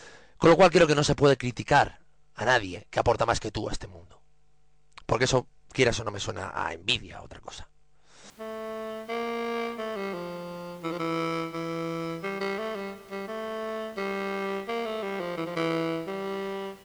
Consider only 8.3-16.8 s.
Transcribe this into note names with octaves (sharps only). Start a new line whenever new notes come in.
A3
A#3
A3
G3
F3
E3
F3
E3
E3
G3
G3
A3
G3
G3
A3
G3
A#3
A3
G3
F3
E3
F3
E3
G3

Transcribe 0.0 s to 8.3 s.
Con lo cual creo que no se puede criticar a nadie que aporta más que tú a este mundo. Porque eso, quieras o no, me suena a envidia, a otra cosa.